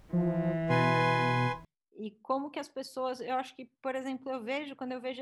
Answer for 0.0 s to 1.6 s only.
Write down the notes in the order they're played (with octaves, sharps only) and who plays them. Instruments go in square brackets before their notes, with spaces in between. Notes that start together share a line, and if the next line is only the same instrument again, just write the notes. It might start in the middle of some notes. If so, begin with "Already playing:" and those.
[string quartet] E3 [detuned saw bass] F3
[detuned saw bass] B2 [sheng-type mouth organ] B4 G#5 C6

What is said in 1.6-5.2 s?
E como que as pessoas, eu acho que, por exemplo, eu vejo, quando eu vejo